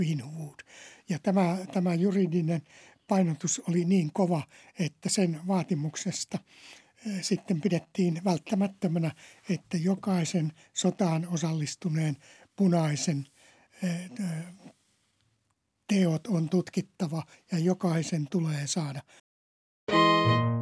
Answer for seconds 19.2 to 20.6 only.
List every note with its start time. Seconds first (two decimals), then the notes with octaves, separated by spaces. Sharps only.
19.88 E3 G#3 D#5 C6
20.24 A#2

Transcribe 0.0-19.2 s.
Winwood. Ja tämä, tämä juridinen painotus oli niin kova, että sen vaatimuksesta sitten pidettiin välttämättömänä, että jokaisen sotaan osallistuneen punaisen teot on tutkittava ja jokaisen tulee saada